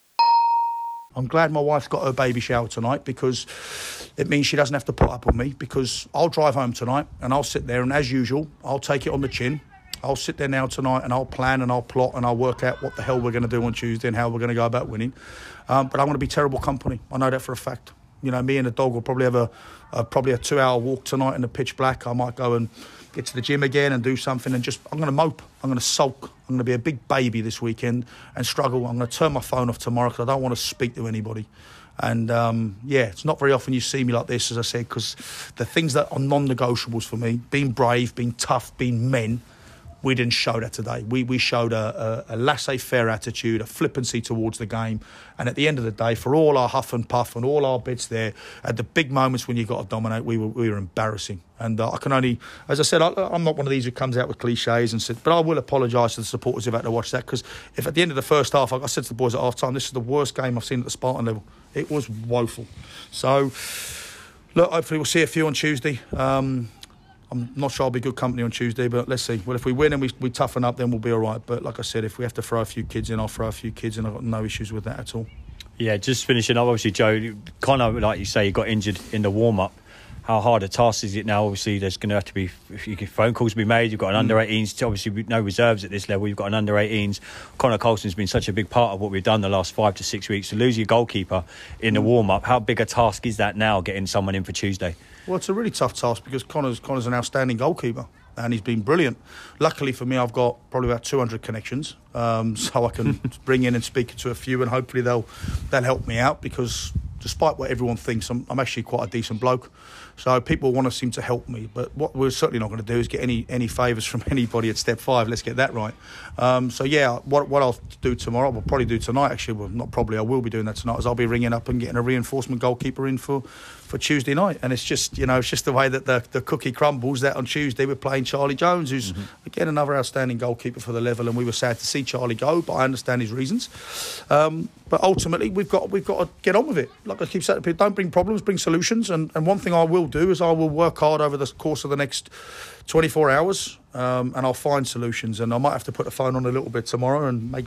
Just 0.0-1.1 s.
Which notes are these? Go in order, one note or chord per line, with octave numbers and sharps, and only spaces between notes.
A#5